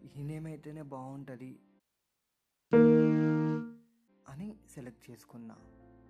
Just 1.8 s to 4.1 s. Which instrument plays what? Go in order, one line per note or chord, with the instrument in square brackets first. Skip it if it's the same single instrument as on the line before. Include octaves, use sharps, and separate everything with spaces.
[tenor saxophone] D#3 [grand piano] A#3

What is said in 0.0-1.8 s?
ఈ నేమ్ అయితేనే బాగుంటుంది